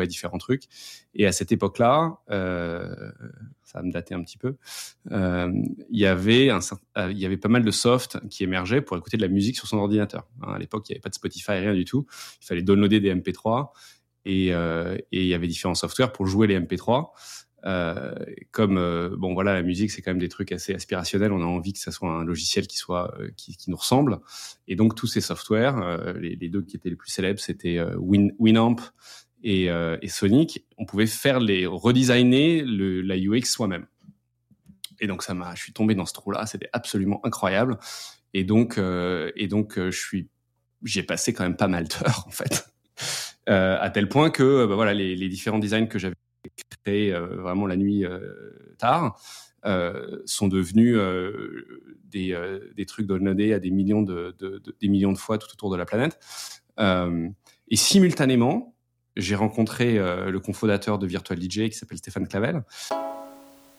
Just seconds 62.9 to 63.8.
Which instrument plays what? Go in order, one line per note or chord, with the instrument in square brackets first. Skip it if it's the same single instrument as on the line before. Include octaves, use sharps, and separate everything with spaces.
[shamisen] C#4 E4